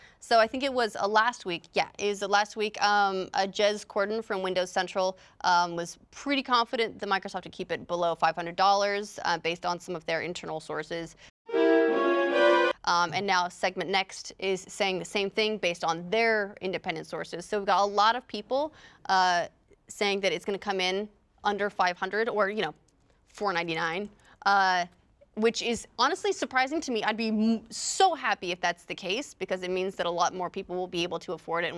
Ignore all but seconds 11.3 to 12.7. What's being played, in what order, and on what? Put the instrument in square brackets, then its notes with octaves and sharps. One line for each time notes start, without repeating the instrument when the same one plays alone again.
[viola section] E4 G4 A#4
C#4 F4 C#5
F4 B4 C5 D5 G5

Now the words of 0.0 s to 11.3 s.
so I think it was uh, last week. Yeah, is it last week? Um, uh, Jez Corden from Windows Central um, was pretty confident that Microsoft would keep it below $500 uh, based on some of their internal sources.